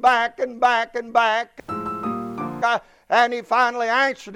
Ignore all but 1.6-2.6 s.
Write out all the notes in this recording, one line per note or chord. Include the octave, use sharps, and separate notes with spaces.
A2 F3 G#3 E6
E6
A#2 G3 A#3 D#6
D3 F3 A#3 D6